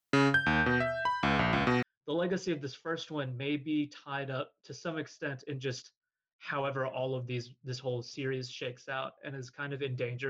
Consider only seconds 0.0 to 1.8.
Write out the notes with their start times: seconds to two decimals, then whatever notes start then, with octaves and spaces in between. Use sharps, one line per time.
0.13 C#3
0.34 G6
0.46 D#2
0.66 B2
0.80 E5
1.05 B5
1.23 C#2
1.39 A#1
1.53 C#2
1.67 B2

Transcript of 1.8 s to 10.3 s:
the legacy of this first one may be tied up to some extent in just however all of these this whole series shakes out and is kind of in danger